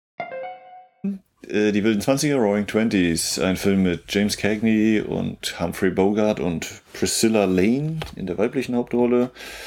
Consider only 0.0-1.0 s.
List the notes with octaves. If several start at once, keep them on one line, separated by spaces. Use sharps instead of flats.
F5
C5
F#5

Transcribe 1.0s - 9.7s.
äh, die wilden 20er, Roaring Twenties, ein Film mit James Cagney und Humphrey Bogart und Priscilla Lane in der weiblichen Hauptrolle.